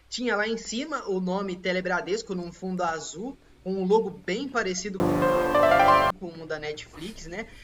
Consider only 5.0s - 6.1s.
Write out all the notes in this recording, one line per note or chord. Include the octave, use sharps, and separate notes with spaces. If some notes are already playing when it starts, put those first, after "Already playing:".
Already playing: G1 G2 D3 F3
C5
D5
E5
F5
G5
C6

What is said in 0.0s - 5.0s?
Tinha lá em cima o nome Telebradesco num fundo azul, com um logo bem parecido